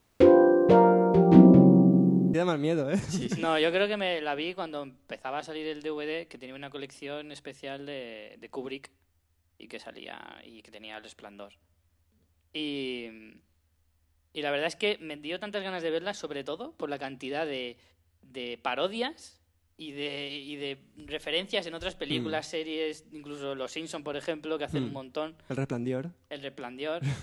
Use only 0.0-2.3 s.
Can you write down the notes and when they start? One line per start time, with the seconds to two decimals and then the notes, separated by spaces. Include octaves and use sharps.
0.20 D4 F4 G4 B4 C5
0.69 F#3 A#4 D5 F5
1.14 F3 G4
1.32 F#3 G#3 B3 C4 D#4 E4
1.54 C#3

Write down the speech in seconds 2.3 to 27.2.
da más miedo, ¿eh? No, yo creo que me la vi cuando empezaba a salir el DVD, que tenía una colección especial de, de Kubrick y que salía y que tenía el esplendor. Y, Y la verdad es que me dio tantas ganas de verla, sobre todo por la cantidad de, de parodias y de, y de referencias en otras películas, series, incluso Los Simpson, por ejemplo, que hacen Mm. un montón. El resplandor. El Resplandor